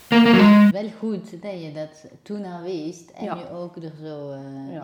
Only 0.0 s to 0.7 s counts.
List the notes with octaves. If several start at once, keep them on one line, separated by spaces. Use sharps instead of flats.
A#3
A#3
F#3
G#3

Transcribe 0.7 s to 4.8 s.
wel goed dat je dat toen al wist en Ja. je ook er zo eh, Ja.